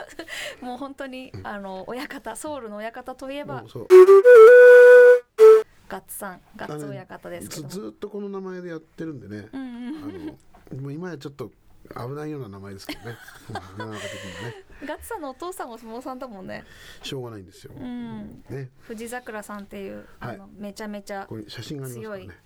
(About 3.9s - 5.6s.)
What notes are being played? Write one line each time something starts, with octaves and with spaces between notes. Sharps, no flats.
F#4
G4
B4
A4
B4
A4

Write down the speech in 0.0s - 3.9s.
もう本当に、あの親方ソウルの親方といえば